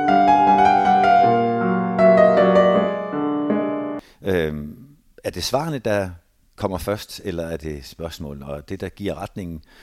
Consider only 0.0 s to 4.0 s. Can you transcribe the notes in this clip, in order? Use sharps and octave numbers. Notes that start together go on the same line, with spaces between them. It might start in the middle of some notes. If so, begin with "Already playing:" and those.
Already playing: D3 F#5
G3 F5
G#5
G3 G#5
F#5
G5
G3 F#5
F5
A#2
F#3
F#3 E5
D#5
F#3 D5
D5
G#3
D3
G#3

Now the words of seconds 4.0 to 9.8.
øh, er det svarene, der kommer først, eller er det spørgsmål? Og det, der giver retningen,